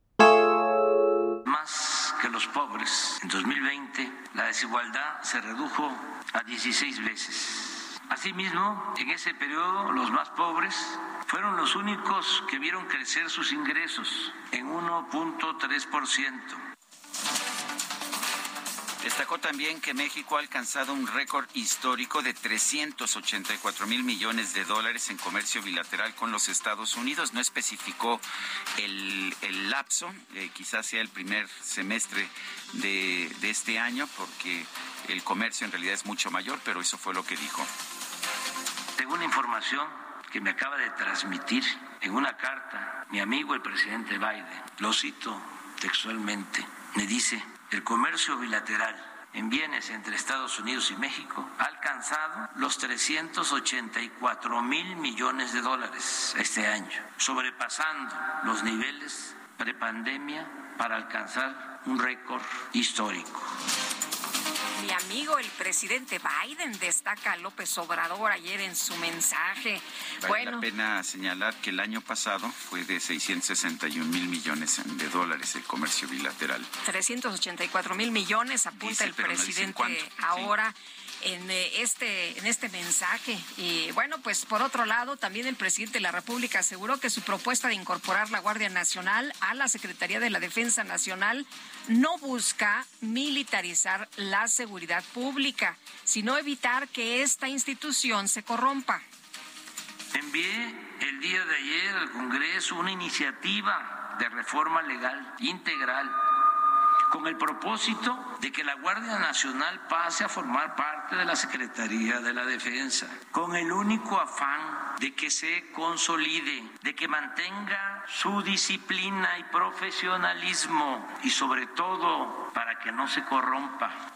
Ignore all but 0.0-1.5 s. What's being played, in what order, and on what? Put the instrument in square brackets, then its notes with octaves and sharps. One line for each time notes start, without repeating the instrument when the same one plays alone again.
[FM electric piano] A3 F4 G#4 C#5 E6